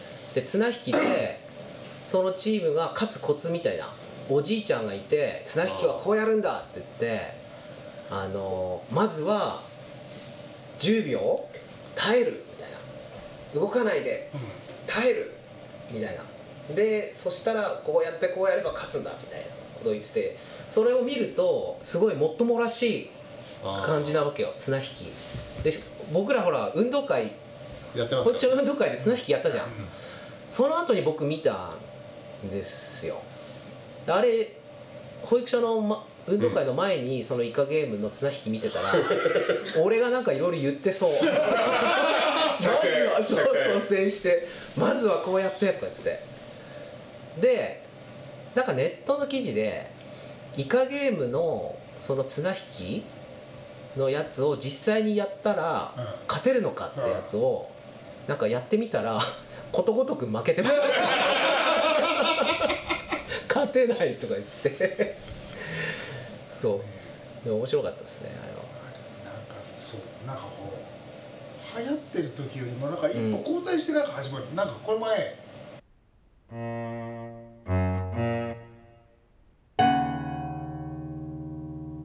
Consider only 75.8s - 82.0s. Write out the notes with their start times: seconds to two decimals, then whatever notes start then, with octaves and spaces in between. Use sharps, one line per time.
76.51 A#2
77.67 F#2
78.14 A#2
79.79 D#2 C#3 F#5